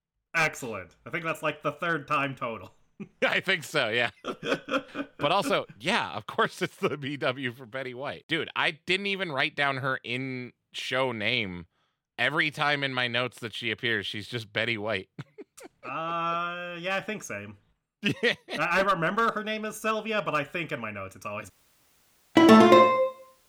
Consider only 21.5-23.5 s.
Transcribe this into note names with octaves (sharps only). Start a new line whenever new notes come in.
E4
A3
F4
C5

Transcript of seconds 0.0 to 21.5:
Excellent. I think that's like the third time total. I think so, yeah. but also, yeah, of course it's the BW for Betty White. Dude, I didn't even write down her in show name. Every time in my notes that she appears, she's just Betty White. Uh, yeah, I think same. I, I remember her name is Sylvia, but I think in my notes it's always